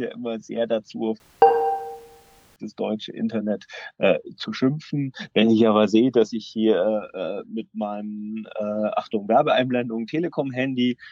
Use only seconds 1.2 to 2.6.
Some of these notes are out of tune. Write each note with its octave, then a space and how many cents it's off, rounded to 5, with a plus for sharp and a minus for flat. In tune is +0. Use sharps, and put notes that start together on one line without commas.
A#4 +0 G5 +0